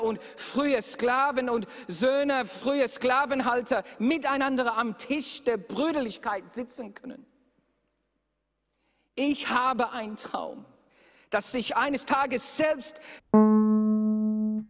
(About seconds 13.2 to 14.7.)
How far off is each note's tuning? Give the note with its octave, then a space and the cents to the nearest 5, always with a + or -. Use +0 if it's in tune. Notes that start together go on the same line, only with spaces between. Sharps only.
A3 -40